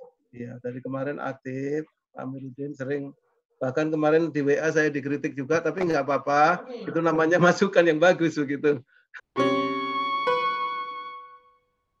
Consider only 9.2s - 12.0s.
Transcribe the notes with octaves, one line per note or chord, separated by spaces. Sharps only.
C3 C#4 C#6
B4